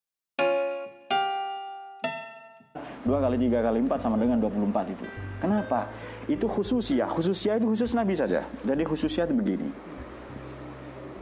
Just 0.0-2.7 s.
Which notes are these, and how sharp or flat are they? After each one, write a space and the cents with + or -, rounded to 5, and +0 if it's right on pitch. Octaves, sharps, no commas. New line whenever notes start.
C#4 +0 F4 +0
G4 +0 F5 +20
E5 +30 A5 +40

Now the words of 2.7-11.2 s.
2 kali 3 kali 4 sama dengan 24 itu. Kenapa? Itu khusus ya, khusus ya itu khusus Nabi saja. Jadi khususnya itu begini.